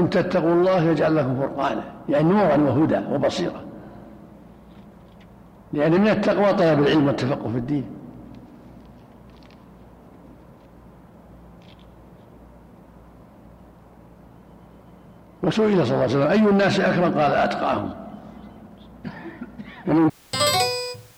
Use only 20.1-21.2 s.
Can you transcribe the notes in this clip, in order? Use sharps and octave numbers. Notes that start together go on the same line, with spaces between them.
C4
D4
C5
F#4
B4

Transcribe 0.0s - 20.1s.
إن تتقوا الله يجعل لكم فرقانا. يعني نورا وهدى وبصيرة. لأن من التقوى طلب العلم والتفقه في الدين. وسئل صلى الله عليه وسلم أي الناس أكرم؟ قال أتقاهم. ومن